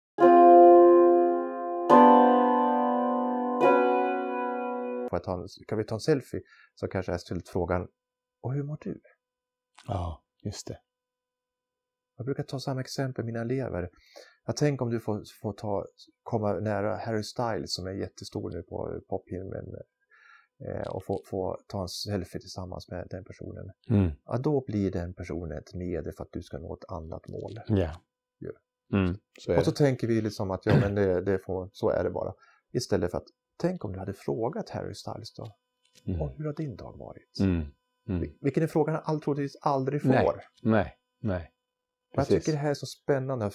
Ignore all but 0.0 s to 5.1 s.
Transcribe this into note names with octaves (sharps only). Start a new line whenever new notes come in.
C4 F4 G#4
B3 D4 G4 C5
C#4 F#4 B4